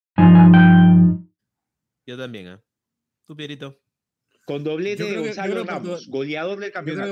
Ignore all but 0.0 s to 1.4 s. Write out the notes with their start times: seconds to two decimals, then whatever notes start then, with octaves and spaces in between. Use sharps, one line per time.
0.18 G2 F3 D#4 G#5
0.35 G#5
0.54 G5